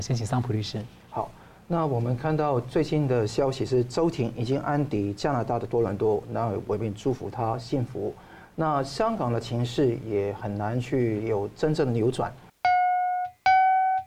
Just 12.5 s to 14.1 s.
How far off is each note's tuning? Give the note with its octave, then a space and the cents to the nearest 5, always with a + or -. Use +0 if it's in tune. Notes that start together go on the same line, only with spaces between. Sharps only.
F#5 -35
F#5 +35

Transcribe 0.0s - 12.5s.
先请桑普律师。好，那我们看到最新的消息是，周婷已经安抵加拿大的多伦多，那我们祝福她幸福。那香港的情势也很难去有真正的扭转，